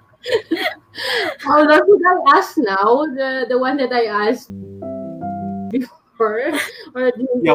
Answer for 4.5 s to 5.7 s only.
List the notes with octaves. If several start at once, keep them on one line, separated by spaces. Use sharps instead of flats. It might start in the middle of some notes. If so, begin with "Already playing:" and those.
Already playing: G2
G3
C4 E5
E3
G2 F5
G3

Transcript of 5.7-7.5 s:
before or the Yeah,